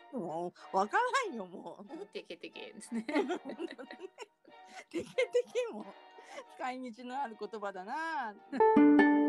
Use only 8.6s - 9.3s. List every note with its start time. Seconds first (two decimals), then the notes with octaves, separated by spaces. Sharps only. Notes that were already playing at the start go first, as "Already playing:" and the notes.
Already playing: A4
8.76 D4
8.99 A4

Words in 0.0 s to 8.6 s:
もうわからんよもう。テケテケですね。テケテケも使い道のある言葉だな、ね、